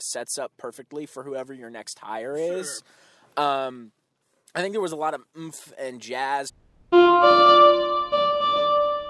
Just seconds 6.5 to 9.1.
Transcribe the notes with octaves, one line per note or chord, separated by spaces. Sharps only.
F4
D5
D5
D5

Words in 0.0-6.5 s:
sets up perfectly for whoever your next hire is. Um, I think there was a lot of oomph and jazz